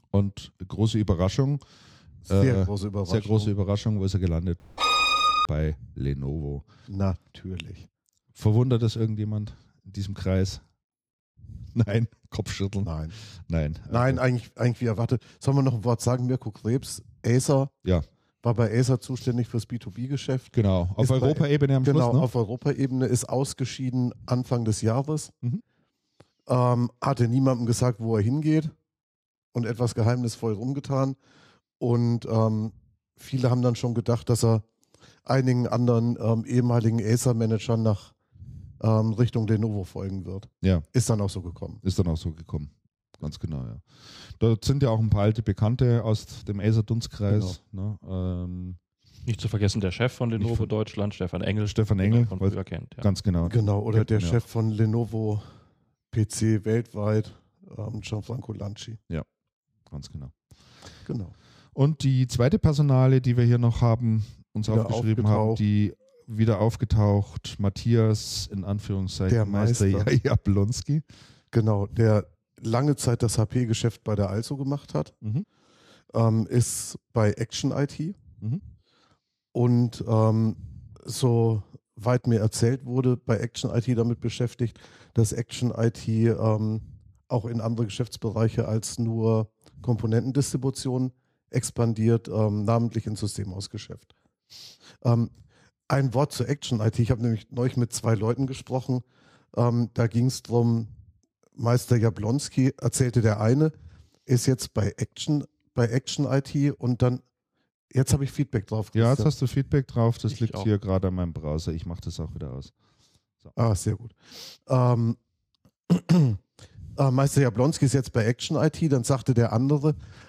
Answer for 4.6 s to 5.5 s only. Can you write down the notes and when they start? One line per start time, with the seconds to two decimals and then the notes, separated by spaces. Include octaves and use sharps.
4.80 D#6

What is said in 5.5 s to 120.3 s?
Bei Lenovo. Natürlich. Verwundert das irgendjemand in diesem Kreis? Nein, Kopfschütteln. Nein. Nein. Nein, eigentlich, eigentlich wie erwartet. Sollen wir noch ein Wort sagen? Mirko Krebs, Acer, Ja, war bei Acer zuständig fürs B2B-Geschäft. genau. Auf Europaebene am Genau, Schluss, ne? auf Europaebene ist ausgeschieden Anfang des Jahres. Mhm. Ähm, hatte niemandem gesagt, wo er hingeht und etwas geheimnisvoll rumgetan. Und ähm, viele haben dann schon gedacht, dass er einigen anderen ähm, ehemaligen Acer-Managern nach ähm, Richtung Lenovo folgen wird. Ja, Ist dann auch so gekommen. ist dann auch so gekommen. Ganz genau, ja. Dort sind ja auch ein paar alte Bekannte aus dem Acer-Dunstkreis. Ne? Ähm, Nicht zu vergessen der Chef von Lenovo von- Deutschland, Stefan Engel. Stefan Engel, von früher kennt. Ja. Ganz genau. Genau, oder Kennt der ja Chef von Lenovo PC weltweit, ähm, Gianfranco Lanci. Ganz genau. Genau. Und die zweite Personale, die wir hier noch haben, uns Wieder aufgeschrieben haben, die wieder aufgetaucht, Matthias in Anführungszeichen Der Meister Meister. Jablonski. Genau, der lange Zeit das HP-Geschäft bei der Also gemacht hat, Mhm. ähm, ist bei Action IT Mhm. und ähm, so weit mir erzählt wurde, bei Action IT damit beschäftigt, dass Action IT ähm, auch in andere Geschäftsbereiche als nur Komponentendistribution expandiert, ähm, namentlich ins Systemhausgeschäft. Ähm, ein Wort zu Action IT. Ich habe nämlich neulich mit zwei Leuten gesprochen. Ähm, da ging es drum. Meister Jablonski erzählte der eine, ist jetzt bei Action, bei Action IT und dann, jetzt habe ich Feedback drauf. Ja, jetzt Christian. hast du Feedback drauf. Das Ich liegt auch. hier gerade an meinem Browser. Ich mache das auch wieder aus. Ah, sehr gut. Ähm, äh, Meister Jablonski ist jetzt bei Action IT, dann sagte der andere,